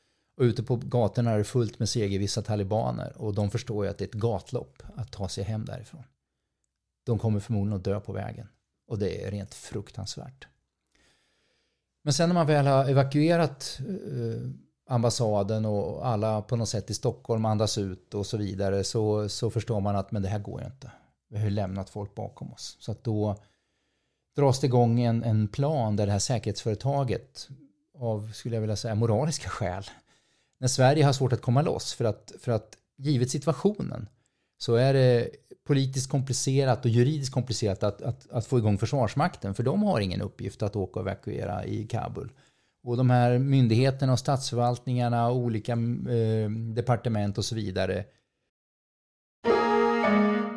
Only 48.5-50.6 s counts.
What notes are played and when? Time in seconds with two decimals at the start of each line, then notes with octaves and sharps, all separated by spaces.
49.46 A#3 G#4 A#4
50.03 G#3 D5 C#7